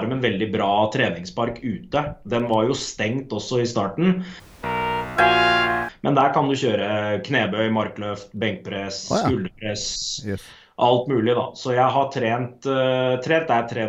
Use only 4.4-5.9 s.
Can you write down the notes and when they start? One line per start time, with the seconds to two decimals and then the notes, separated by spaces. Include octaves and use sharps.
4.63 B1 A#4
5.18 A#1 A#3 F4 F#4 F5 G5 G#5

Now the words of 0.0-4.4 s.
de en veldig bra treningspark ute. Den var jo stengt også i starten,